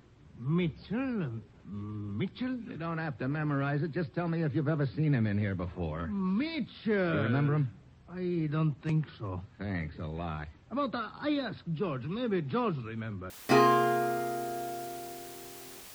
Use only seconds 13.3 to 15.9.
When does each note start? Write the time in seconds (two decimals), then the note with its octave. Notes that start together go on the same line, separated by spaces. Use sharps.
13.49 C3 A#3 F4 G#4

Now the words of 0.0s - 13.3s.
Mitchell? Mitchell? You don't have to memorize it. Just tell me if you've ever seen him in here before. Mitchell. You remember him? I don't think so. Thanks a lot. About uh, I asked George. Maybe George remember.